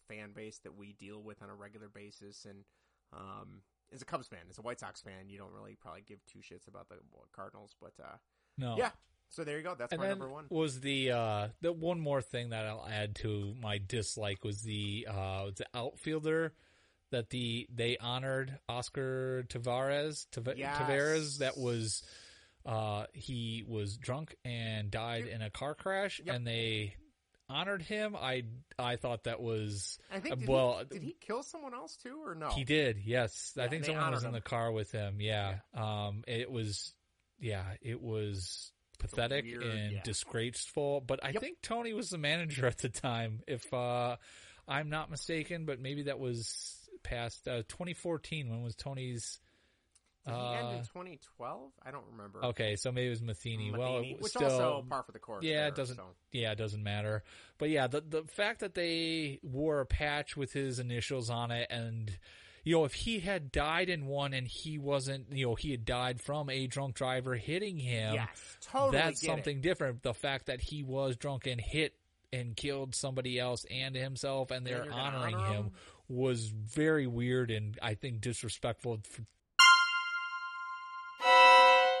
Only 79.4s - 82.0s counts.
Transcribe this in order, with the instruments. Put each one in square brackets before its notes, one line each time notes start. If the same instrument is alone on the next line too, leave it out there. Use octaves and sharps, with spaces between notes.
[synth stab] C6 F6
[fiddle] C5 F#5 [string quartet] B5 E6